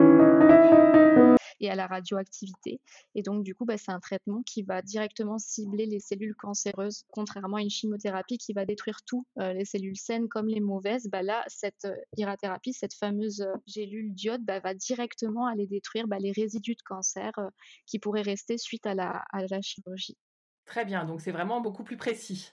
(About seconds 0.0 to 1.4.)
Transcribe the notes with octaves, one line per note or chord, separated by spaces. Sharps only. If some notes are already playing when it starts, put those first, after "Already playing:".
Already playing: D#3 E3 C#4
D#4
D#4
E4
D#4
D#4
B3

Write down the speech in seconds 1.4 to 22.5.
et à la radioactivité. Et donc, du coup, bah, c'est un traitement qui va directement cibler les cellules cancéreuses, contrairement à une chimiothérapie qui va détruire tout, euh, les cellules saines comme les mauvaises. Bah, là, cette euh, irathérapie, cette fameuse euh, gélule d'iode, bah, va directement aller détruire les résidus de cancer qui pourraient rester suite à la, à la chirurgie. Très bien, donc c'est vraiment beaucoup plus précis.